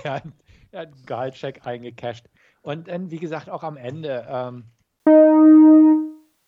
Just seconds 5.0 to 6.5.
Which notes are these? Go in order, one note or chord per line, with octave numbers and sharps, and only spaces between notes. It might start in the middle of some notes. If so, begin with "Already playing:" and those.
D#4